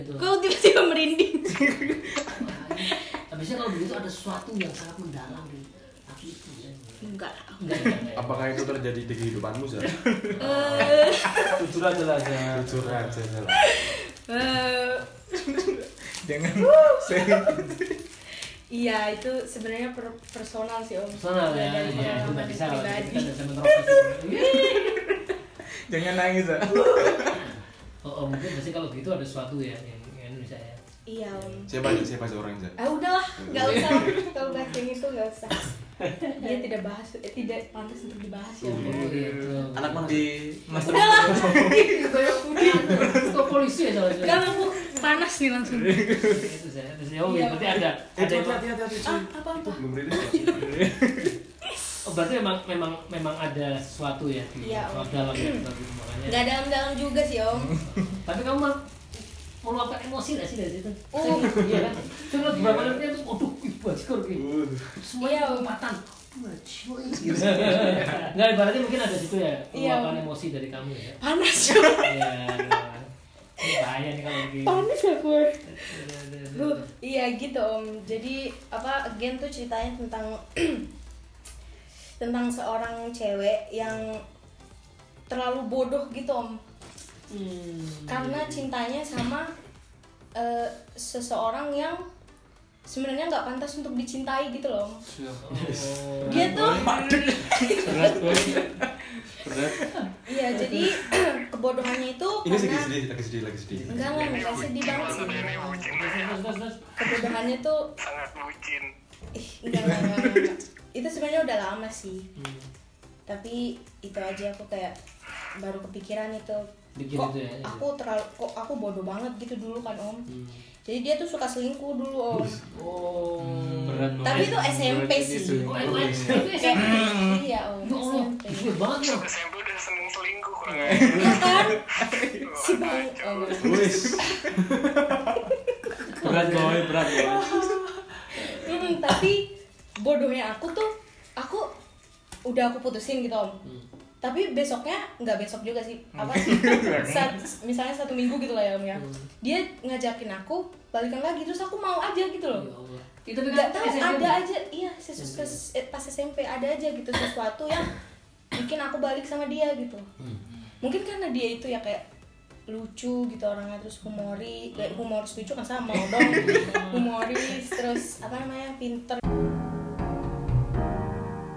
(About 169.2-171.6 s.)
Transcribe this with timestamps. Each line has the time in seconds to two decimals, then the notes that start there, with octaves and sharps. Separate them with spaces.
169.23 F#1 E2 C#3 E3 G#3
169.98 A#1 A#2 D#3 A#3 C#4
170.23 C#3
170.48 B2
170.74 D#2 G#2 D#3 F#3 A#3 D#4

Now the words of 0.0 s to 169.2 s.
itu Kok tiba-tiba merinding? habisnya kalau begitu ada sesuatu yang sangat mendalam di hati itu ya Enggak. Apakah itu terjadi di kehidupanmu, Zah? Eh, Jujur aja lah. Jujur aja, Zah. Jangan saya Iya itu sebenarnya per- personal sih om. personal ya, Dari ya itu pengalaman nggak bisa kalau kita pribadi. bisa menerobos jangan nangis ah oh, oh mungkin pasti kalau gitu ada sesuatu ya yang, yang bisa ya Iya om. Siapa aja, siapa aja orang Zah? Ah udahlah, nggak usah. Kalau bahas yang itu nggak usah. Dia tidak bahas, eh, tidak pantas untuk dibahas ya. Om. oh gitu Anak mana? di masa Udahlah. kok polisi ya soalnya aku panas nih langsung. itu saya terus oh Iya. berarti ada Eh, ada yang hati, hati, Ah apa apa? Belum rilis. oh berarti memang memang memang ada sesuatu ya di Iya, Om. dalam ya makanya dalam-dalam juga sih om. tapi kamu mah meluapkan emosi gak sih dari situ? Oh. iya kan? Cuma beberapa menitnya tuh, waduh, ih bajikor gitu. Semuanya lompatan. Nggak, ibaratnya mungkin ada situ ya, Iya. meluapkan emosi dari kamu ya. Panas juga. Iya. Bahaya nih kalau begini. Panas aku. Iya gitu om. Jadi apa Gen tuh ceritanya tentang tentang seorang cewek yang terlalu bodoh gitu om. Hmm. Karena cintanya sama eh, seseorang yang sebenarnya nggak pantas untuk dicintai gitu loh. Om. Oh. Dia tuh. Iya jadi kebodohannya itu Ini sedih, karena sedih, lagi sedih, lagi sedih. enggak enggak enggak sedih banget sih. Kebodohannya tuh sangat bucin ih enggak enggak enggak. enggak. Itu sebenarnya udah lama sih. Hmm. tapi itu aja aku kayak baru kepikiran itu Bikin kok itu ya, itu. aku terlalu kok aku bodoh banget gitu dulu kan om Hmm. Jadi dia tuh suka selingkuh dulu om Oh. Berat tapi itu SMP sih. Oh, itu SMP. iya om SMP banget ya. SMP udah seneng selingkuh kurang iya kan si bang oh. Berat boy, berat boy. Mm, tapi bodohnya aku tuh aku udah aku putusin gitu om Hmm. Tapi besoknya nggak besok juga sih. Apa sih? Sat- misalnya satu minggu gitu lah ya om ya. Hmm. dia ngajakin aku balikan lagi terus aku mau aja gitu loh. Ya Allah. Itu tapi nggak tahu SMP. ada aja. Iya sesus- kes- eh, pas SMP ada aja gitu sesuatu yang bikin aku balik sama dia gitu. Hmm. mungkin karena dia itu ya kayak lucu gitu orangnya terus humori kayak humoris lucu kan sama dong humoris terus apa namanya pinter